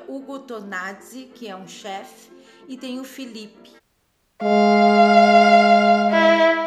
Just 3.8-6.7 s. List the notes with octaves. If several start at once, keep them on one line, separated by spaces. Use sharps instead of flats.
G#3 F5
E4